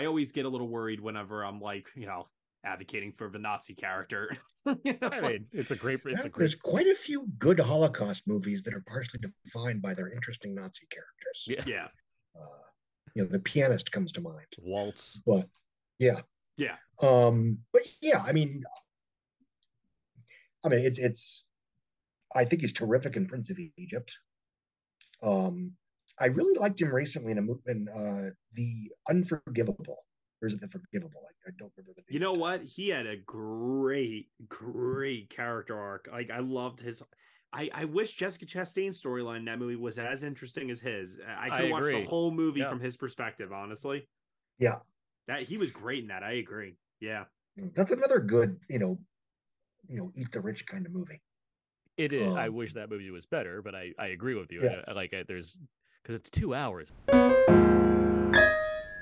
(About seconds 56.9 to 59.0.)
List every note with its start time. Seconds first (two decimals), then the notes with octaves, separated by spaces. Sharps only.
57.08 B3 C#5
57.29 C5
57.48 D#2 G#2 F3
58.33 D#5 G#6 A6